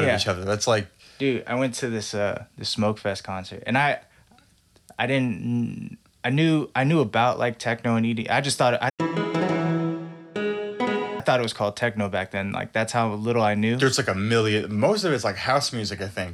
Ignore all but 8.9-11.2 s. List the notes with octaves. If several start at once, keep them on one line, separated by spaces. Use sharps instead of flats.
E3
G#3
E3
F#3
E3
G#3
B3
G#3